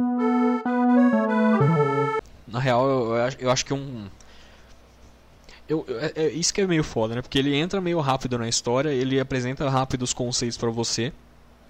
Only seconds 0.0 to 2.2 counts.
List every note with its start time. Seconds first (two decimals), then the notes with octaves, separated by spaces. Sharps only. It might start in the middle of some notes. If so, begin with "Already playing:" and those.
Already playing: B3
0.18 A4
0.65 B3 B4
0.88 B4
0.96 C#5
1.13 A3
1.28 B4
1.53 G4
1.59 C#3 A4
1.68 E3
1.76 D3
1.83 C#3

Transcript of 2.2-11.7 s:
na real, eu, eu acho que um eu, é, é, isso que é meio foda, né? Porque ele entra meio rápido na história, ele apresenta rápido os conceitos para você,